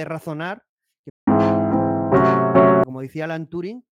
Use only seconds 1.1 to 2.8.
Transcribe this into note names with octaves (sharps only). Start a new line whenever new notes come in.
G#2 E3 C4 E4
G#2 E3 C4 E4
C3 F#3 A3 C#4 F#4
C3 F#3 A3 C#4 F#4